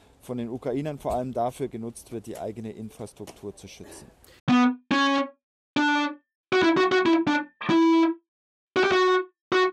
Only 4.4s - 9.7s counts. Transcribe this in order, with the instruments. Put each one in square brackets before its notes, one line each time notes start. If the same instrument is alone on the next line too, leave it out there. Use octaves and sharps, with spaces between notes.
[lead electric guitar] B3
C#4
D4
F#4
E4
F#4
F#4
E4
D4
E4
F#4
G4
F#4
F#4